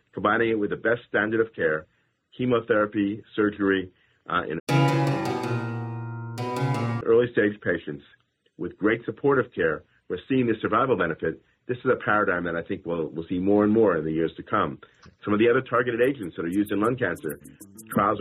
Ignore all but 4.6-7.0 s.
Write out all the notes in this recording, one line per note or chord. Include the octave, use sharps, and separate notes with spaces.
C#3 E3
C#3 E3
G2
B2
A#2
B2
C#3
A#2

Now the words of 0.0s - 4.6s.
combining it with the best standard of care, chemotherapy, surgery, uh, in